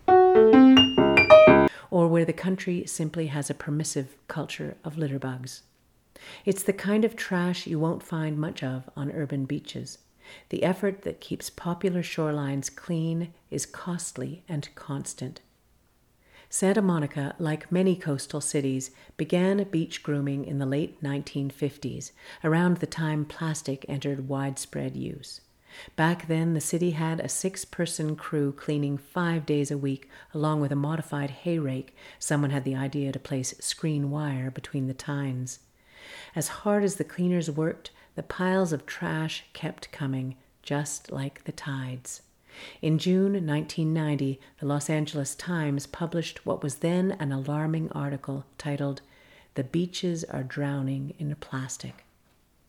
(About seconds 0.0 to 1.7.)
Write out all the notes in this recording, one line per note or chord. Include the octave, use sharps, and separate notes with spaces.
F#4
A3
C4
F7
C#2
D7
D#5
C#2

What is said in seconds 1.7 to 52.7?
Or where the country simply has a permissive culture of litter bugs. It's the kind of trash you won't find much of on urban beaches. The effort that keeps popular shorelines clean is costly and constant. Santa Monica, like many coastal cities, began beach grooming in the late 1950s, around the time plastic entered widespread use. Back then, the city had a six person crew cleaning five days a week, along with a modified hay rake. Someone had the idea to place screen wire between the tines. As hard as the cleaners worked, the piles of trash kept coming, just like the tides. In June 1990, the Los Angeles Times published what was then an alarming article titled, The Beaches Are Drowning in Plastic.